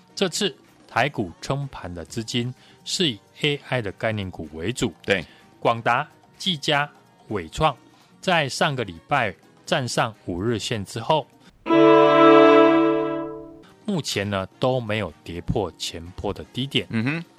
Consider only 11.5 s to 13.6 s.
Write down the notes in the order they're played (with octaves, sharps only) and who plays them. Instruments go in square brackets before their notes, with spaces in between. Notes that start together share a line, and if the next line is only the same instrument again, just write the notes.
[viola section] D3 E4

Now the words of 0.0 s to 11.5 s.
这次台股撑盘的资金 是以 AI 的概念股为主。对，广达、技嘉、伟创在上个礼拜站上五日线之后。